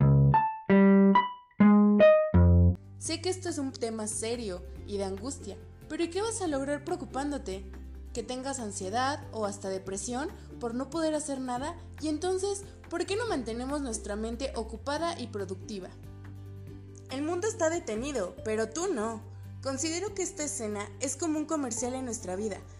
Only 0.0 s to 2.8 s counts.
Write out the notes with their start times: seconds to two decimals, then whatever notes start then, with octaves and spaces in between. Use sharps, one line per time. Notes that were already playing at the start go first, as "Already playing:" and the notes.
0.01 C#2
0.34 A5
0.70 G3
1.15 B5
1.60 G#3
2.00 D#5
2.34 F2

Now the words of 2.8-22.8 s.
Sé que esto es un tema serio y de angustia, pero ¿y qué vas a lograr preocupándote? Que tengas ansiedad o hasta depresión por no poder hacer nada y entonces, ¿por qué no mantenemos nuestra mente ocupada y productiva? El mundo está detenido, pero tú no. Considero que esta escena es como un comercial en nuestra vida,